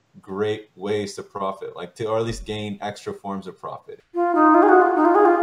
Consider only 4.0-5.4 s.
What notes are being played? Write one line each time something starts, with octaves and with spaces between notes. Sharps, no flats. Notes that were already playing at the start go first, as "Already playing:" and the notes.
F4
D#4
F4
G#4
F#4
F4
D#4
F4
G#4
F4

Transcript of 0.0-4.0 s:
great ways to profit, like to or at least gain extra forms of profit.